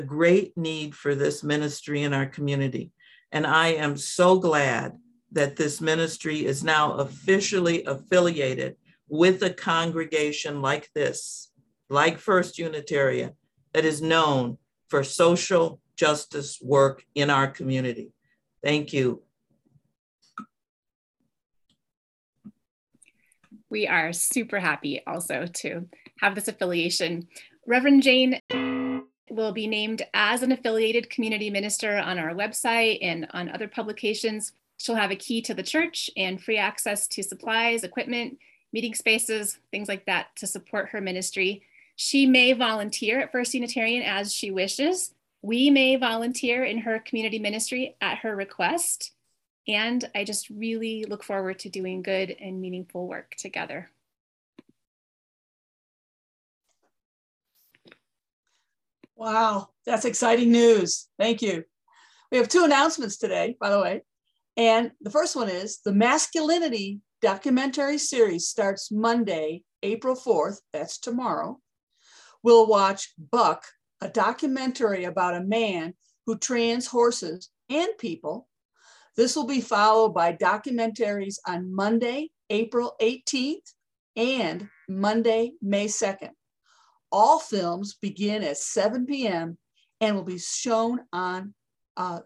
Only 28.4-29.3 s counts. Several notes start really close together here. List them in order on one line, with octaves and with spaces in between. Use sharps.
B4 C4 G#4